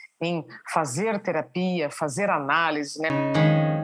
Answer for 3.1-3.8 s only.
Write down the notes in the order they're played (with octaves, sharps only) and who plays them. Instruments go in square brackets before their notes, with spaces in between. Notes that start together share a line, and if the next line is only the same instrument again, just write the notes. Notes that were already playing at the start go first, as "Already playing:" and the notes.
Already playing: [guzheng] C#3 D#4
F2 D#3 G#3 C#4